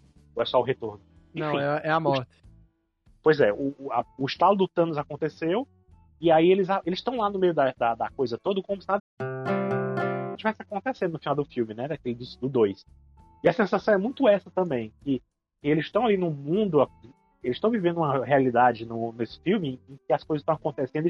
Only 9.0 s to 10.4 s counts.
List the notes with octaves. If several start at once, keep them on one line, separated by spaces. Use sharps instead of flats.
C3
G3 C4 F4
C3
G3 C4 F4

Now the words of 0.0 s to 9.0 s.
Ou é só o retorno. Enfim, não, é, é, a morte. Pois é, o, a, o estalo do Thanos aconteceu, e aí eles estão lá no meio da, da, da, coisa toda, como se nada